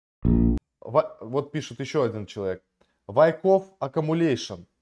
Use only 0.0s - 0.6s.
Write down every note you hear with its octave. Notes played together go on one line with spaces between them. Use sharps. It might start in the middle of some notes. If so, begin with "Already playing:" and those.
A#1